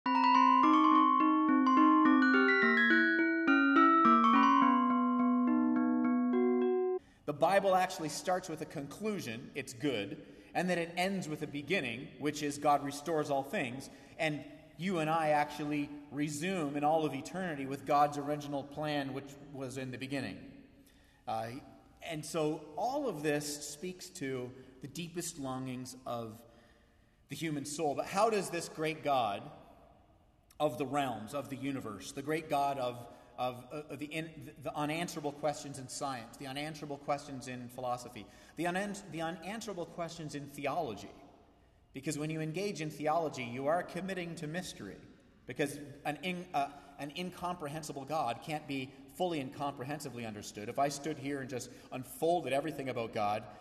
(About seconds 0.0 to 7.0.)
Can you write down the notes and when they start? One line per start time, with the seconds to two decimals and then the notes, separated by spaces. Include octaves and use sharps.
0.06 C4 B5
0.15 A#5
0.24 B5
0.35 C4 C6
0.63 D#4 D6
0.73 C#6
0.84 C6
0.91 C4 C#6
1.20 D#4
1.49 C4
1.67 C6
1.77 D#4 C#6
2.05 C4 D6
2.22 F#6
2.34 G4 F6
2.48 B6
2.62 A#3 A#6
2.77 G#6
2.90 E4 F#6
3.19 E4
3.47 C#4 F6
3.76 E4 E6
4.05 A#3 D6
4.24 C#6
4.34 C#4 B5
4.43 C6
4.62 B3
4.90 B3
5.19 B3
5.47 D#4
5.76 B3
6.05 B3
6.33 F#4
6.62 F#4